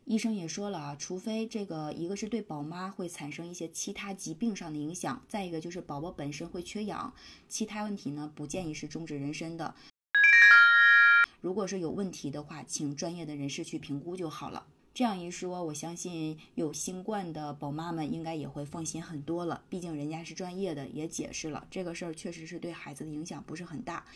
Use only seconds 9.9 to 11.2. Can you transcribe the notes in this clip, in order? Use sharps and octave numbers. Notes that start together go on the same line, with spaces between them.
G#6
D7
A#6
G#6
F6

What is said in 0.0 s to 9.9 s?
医生也说了啊，除非这个一个是对宝妈会产生一些其他疾病上的影响，再一个就是宝宝本身会缺氧，其他问题呢不建议是终止妊娠的。